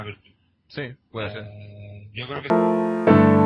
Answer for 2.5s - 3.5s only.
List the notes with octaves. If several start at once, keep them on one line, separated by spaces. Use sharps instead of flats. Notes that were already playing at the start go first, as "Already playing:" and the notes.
Already playing: F3 A3 E4 A#4
G2 D3 A3 E4 A4